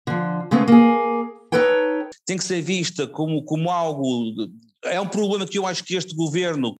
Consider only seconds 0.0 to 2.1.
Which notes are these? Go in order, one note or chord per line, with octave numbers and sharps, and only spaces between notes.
D3 F3
C#3 G#3 A3 B3 C4
A#3 G#4
D#4 F4 A4 B4 C#5 G5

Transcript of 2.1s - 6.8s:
tem que ser vista como, como algo é um problema que eu acho que este governo